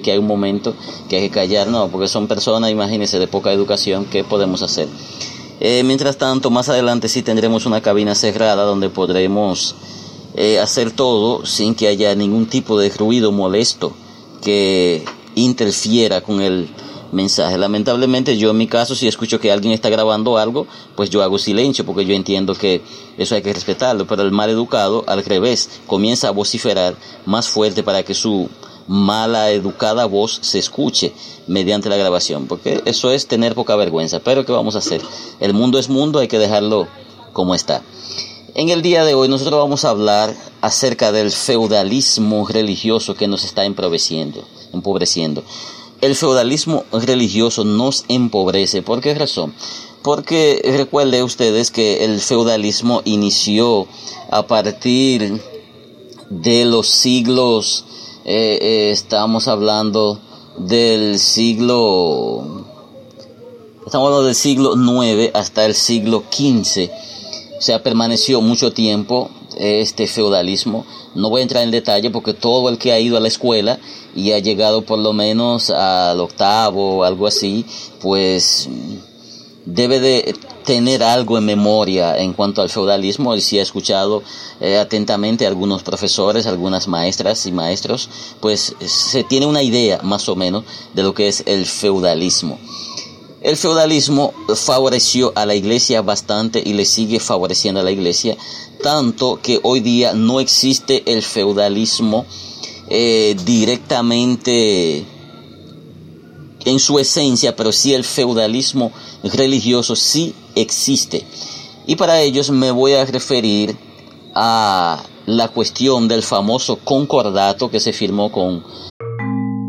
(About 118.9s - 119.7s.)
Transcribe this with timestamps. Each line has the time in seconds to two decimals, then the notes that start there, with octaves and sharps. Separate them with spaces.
119.00 A#2
119.19 G#3 C4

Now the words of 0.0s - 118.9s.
que hay un momento que hay que callar, no, porque son personas, imagínense, de poca educación, ¿qué podemos hacer? Eh, mientras tanto, más adelante sí tendremos una cabina cerrada donde podremos eh, hacer todo sin que haya ningún tipo de ruido molesto que interfiera con el mensaje. Lamentablemente yo en mi caso si escucho que alguien está grabando algo, pues yo hago silencio porque yo entiendo que eso hay que respetarlo, pero el mal educado al revés comienza a vociferar más fuerte para que su mala educada voz se escuche mediante la grabación, porque eso es tener poca vergüenza. Pero ¿qué vamos a hacer? El mundo es mundo, hay que dejarlo como está. En el día de hoy nosotros vamos a hablar acerca del feudalismo religioso que nos está empobreciendo. empobreciendo. El feudalismo religioso nos empobrece. ¿Por qué razón? Porque recuerden ustedes que el feudalismo inició a partir de los siglos eh, eh, estamos hablando del siglo, estamos hablando del siglo 9 hasta el siglo 15. O sea, permaneció mucho tiempo este feudalismo. No voy a entrar en detalle porque todo el que ha ido a la escuela y ha llegado por lo menos al octavo o algo así, pues debe de tener algo en memoria en cuanto al feudalismo y si ha escuchado eh, atentamente a algunos profesores, algunas maestras y maestros, pues se tiene una idea más o menos de lo que es el feudalismo. El feudalismo favoreció a la iglesia bastante y le sigue favoreciendo a la iglesia, tanto que hoy día no existe el feudalismo eh, directamente en su esencia, pero sí el feudalismo religioso sí existe. Y para ellos me voy a referir a la cuestión del famoso concordato que se firmó con